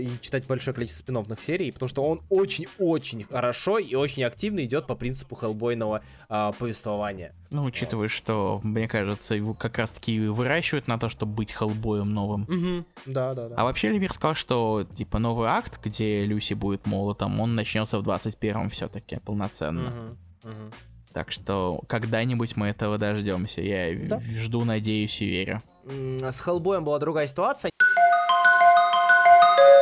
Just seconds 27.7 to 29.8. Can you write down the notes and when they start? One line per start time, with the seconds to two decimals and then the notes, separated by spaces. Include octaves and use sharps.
27.80 F#6
27.97 F5
28.13 D#6
28.29 C6
28.45 F#6
28.61 F5
28.77 D#6
28.93 C6
29.09 F#6
29.25 F5
29.42 D#6
29.58 C#5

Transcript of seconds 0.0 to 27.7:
и читать большое количество спин серий, потому что он очень-очень хорошо и очень активно идет по принципу Хеллбойного э, повествования. Ну, учитывая, что, мне кажется, его как раз-таки выращивают на то, чтобы быть Хеллбоем новым. Угу. Да, да, да. А вообще Лемир сказал, что, типа, новый акт, где Люси будет молотом, он начнется в 21-м все-таки полноценно. Угу. Угу. Так что когда-нибудь мы этого дождемся. Я да. жду, надеюсь и верю. С Хеллбоем была другая ситуация,